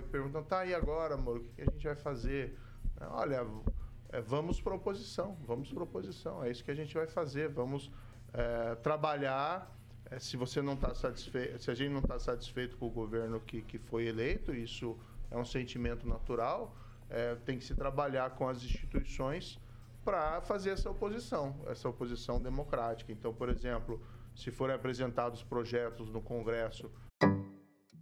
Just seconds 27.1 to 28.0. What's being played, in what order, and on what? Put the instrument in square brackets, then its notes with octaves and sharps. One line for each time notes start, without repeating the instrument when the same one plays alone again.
[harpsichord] G2 B5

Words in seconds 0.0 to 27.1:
E perguntam, tá, e agora, amor, o que a gente vai fazer? Olha, é, vamos para oposição, vamos para oposição, é isso que a gente vai fazer, vamos é, trabalhar é, se você não está satisfeito, se a gente não está satisfeito com o governo que, que foi eleito, isso é um sentimento natural, é, tem que se trabalhar com as instituições para fazer essa oposição, essa oposição democrática. Então, por exemplo, se forem apresentados projetos no Congresso